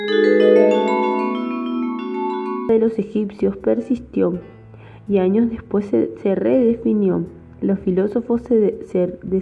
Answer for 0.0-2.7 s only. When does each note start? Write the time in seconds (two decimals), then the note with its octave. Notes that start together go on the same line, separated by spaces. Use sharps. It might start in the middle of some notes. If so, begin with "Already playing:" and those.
Already playing: G#3 G#4
0.08 D#4 F#4 A4
0.24 G#3 B4
0.40 D#4 F#4 D#5
0.56 A3 E5
0.71 C#4 F#4 A5
0.87 A3 B5
1.03 C#4 F#4
1.19 B3 C#6
1.35 E4
1.51 B3
1.66 E4
1.82 A3
1.99 C#4 F#4
2.14 A3 A5
2.30 C#4 F#4 B5
2.45 B3 C#6